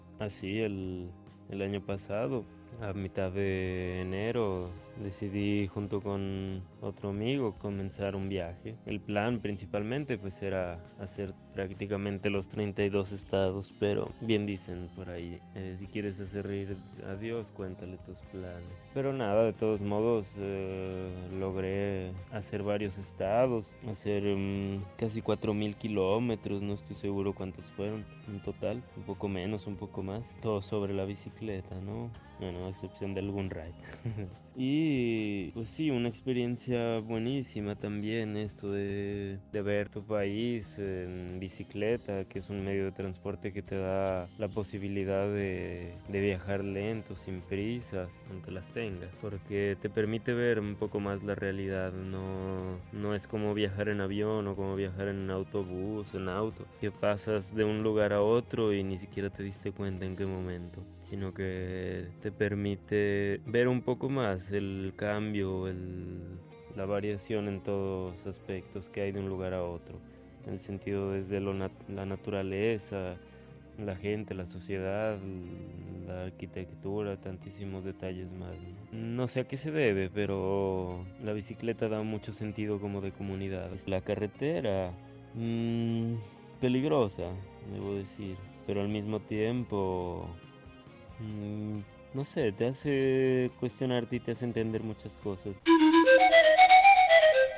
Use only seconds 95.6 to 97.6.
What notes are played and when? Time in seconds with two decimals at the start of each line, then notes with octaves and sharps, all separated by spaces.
95.67 E4
95.79 D#4
95.92 E4
96.05 C5
96.19 F#5
96.31 E5
96.43 D#5
96.57 F#5
96.69 F#5
96.82 G5
96.95 F#5
97.08 E5
97.21 D#5
97.33 C5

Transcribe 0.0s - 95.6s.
así el, el año pasado a mitad de enero decidí junto con otro amigo comenzar un viaje. El plan principalmente pues era hacer prácticamente los 32 estados, pero bien dicen por ahí, eh, si quieres hacer reír a Dios, cuéntale tus planes. Pero nada, de todos modos eh, logré hacer varios estados, hacer um, casi 4.000 kilómetros, no estoy seguro cuántos fueron en total, un poco menos, un poco más, todo sobre la bicicleta, ¿no? Bueno, a excepción de algún ride. y pues sí, una experiencia buenísima también esto de, de, ver tu país en bicicleta, que es un medio de transporte que te da la posibilidad de, de viajar lento, sin prisas, aunque las tengas, porque te permite ver un poco más la realidad, no, no es como viajar en avión o como viajar en autobús, en auto, que pasas de un lugar a otro y ni siquiera te diste cuenta en qué momento sino que te permite ver un poco más el cambio, el, la variación en todos aspectos que hay de un lugar a otro, en el sentido desde nat la naturaleza, la gente, la sociedad, la arquitectura, tantísimos detalles más. No sé a qué se debe, pero la bicicleta da mucho sentido como de comunidad. La carretera, mmm, peligrosa, debo decir, pero al mismo tiempo Mm, no sé, te hace cuestionarte y te hace entender muchas cosas.